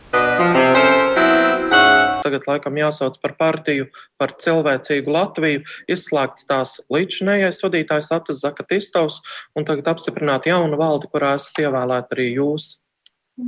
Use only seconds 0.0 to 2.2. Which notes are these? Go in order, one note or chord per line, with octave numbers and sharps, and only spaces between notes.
B2 D4 B4 D#5
F3
C3
C#4 A4 A#4 C5
F#3 B3 C4 E4
G#2 C#4 E5 F#5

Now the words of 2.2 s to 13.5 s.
tagad laikam jāsauc par partiju par cilvēcīgu Latviju, izslēgts tās līdzinējais vadītājs Atas Zakatistovs un tagad apstiprināt jaunu valdi, kurā esat ievēlēti arī jūs?